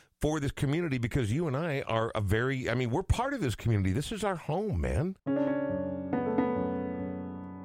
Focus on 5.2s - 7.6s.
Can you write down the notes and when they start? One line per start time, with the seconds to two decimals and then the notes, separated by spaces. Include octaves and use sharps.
5.26 C#3 C#4
5.36 D4
5.47 C#4
5.69 F#2
6.12 C#3 B3
6.26 A3
6.38 B3
6.56 F#2
6.99 F#2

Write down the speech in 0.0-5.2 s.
for this community because you and I are a very, I mean, we're part of this community. This is our home, man.